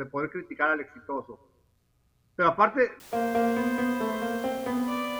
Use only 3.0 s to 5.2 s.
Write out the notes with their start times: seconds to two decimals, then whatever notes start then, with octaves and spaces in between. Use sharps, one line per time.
3.13 A#3 C5
3.35 A#3
3.56 B3
3.78 B3
4.00 A3
4.22 A#3
4.44 C4
4.66 B3
4.88 D5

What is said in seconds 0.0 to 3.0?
poder criticar al exitoso. Pero aparte,